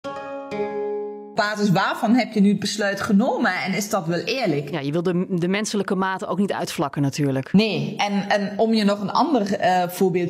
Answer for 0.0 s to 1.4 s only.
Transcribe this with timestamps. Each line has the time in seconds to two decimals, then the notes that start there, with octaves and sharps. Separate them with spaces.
0.04 C#4
0.16 D#5
0.51 G#3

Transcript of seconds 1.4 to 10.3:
basis waarvan heb je nu het besluit genomen? En is dat wel eerlijk? Ja, je wil de, de menselijke mate ook niet uitvlakken natuurlijk. Nee. En, en om je nog een ander uh, voorbeeld